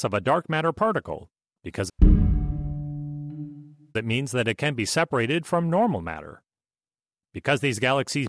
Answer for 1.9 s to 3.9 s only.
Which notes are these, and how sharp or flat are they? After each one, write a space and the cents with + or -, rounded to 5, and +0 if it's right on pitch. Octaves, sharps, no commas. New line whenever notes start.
D3 -5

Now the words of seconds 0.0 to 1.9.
of a dark matter particle, because